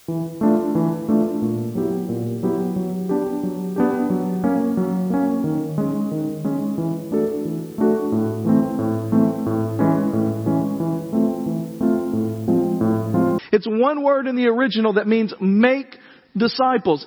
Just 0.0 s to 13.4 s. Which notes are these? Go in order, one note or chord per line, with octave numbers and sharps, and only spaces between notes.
E3
A3 D4 F4
E3
A3 D4 F4
A#2
F#3 B3 E4 G4
A#2
F#3 B3 E4 G4
F#3
B3 D4 G4
F#3
B3 D4 G4
F#3
A#3 C#4
F#3
A#3 C#4
D#3
G#3 C#4
D#3
G#3 C#4
E3
A3 D4 F#4 A4
E3
A3 D4 F#4 A4
A2
E3 A3 C4
A2
E3 A3 C4
A2
E3 G#3 C#4
A2
E3 G#3 C#4
E3
A3 C4 F4
E3
A3 C4 F4
A2
F3 G#3 C4 F4
A2
F3 G#3 C4 F4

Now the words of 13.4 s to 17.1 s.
It's one word in the original that means make disciples.